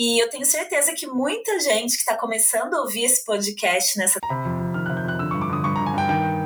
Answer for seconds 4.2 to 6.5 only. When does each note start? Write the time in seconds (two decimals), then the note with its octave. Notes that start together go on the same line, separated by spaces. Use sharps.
4.23 A#5
4.29 C3 B5
4.45 F2
4.60 F2
4.74 D#3 F6
4.86 F#6
4.89 C3
4.97 G6
5.04 F2 F#6
5.19 D3 E6
5.31 C#6
5.34 G2
5.41 D6
5.49 D3 D#6
5.64 G2 C#6
5.76 A#5
5.79 D3
5.86 G#5
5.94 G2 G5
6.09 D#3 G5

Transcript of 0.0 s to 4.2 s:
E eu tenho certeza que muita gente que está começando a ouvir esse podcast nessa